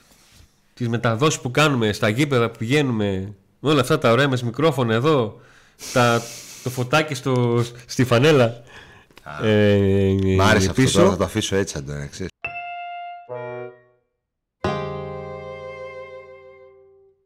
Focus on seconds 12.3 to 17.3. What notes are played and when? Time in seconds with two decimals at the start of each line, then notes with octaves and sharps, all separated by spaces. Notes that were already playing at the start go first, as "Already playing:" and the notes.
12.45 F5 E7
13.29 B2 A#4
14.64 F2 D3 G3 G#3 G4 C5 F5 G5